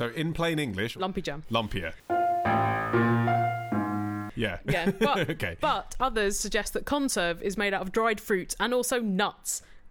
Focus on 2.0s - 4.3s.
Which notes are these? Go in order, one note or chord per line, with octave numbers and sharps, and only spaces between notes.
F4
A1
A#2
F5
G#2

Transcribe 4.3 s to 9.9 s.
Yeah. Yeah, but, okay. but others suggest that conserve is made out of dried fruit and also nuts.